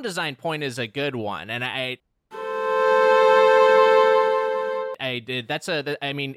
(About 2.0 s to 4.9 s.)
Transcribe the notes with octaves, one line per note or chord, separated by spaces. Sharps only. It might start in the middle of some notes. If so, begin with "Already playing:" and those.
A4 C5